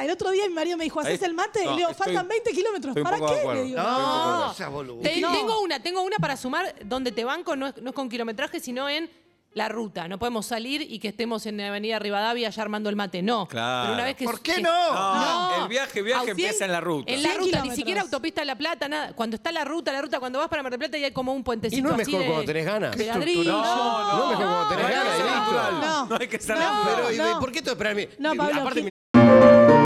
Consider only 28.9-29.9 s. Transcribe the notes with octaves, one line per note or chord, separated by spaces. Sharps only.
A#2 D5
C5
A#2 D5
D3 A#4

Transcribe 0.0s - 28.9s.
El otro día mi marido me dijo, ¿haces el mate? No, le digo, faltan estoy, 20 kilómetros. ¿Para qué? Le no, no. Te, tengo una, tengo una para sumar donde te banco, no no es con kilometraje, sino en la ruta. No podemos salir y que estemos en la Avenida Rivadavia ya armando el mate. No. Claro. Pero una vez que, ¿Por qué no? Que, no. no. El viaje, viaje 100, empieza en la ruta. En la ruta, kilómetros. ni siquiera autopista La Plata, nada. Cuando está la ruta, la ruta, cuando vas para Mar del Plata y hay como un puentecito. Y no es mejor cuando tenés ganas. No, no, no. No es mejor cuando tenés ganas. No, no, hay que estar Pero, ¿y ¿por qué esto es No, Pablo, Aparte, me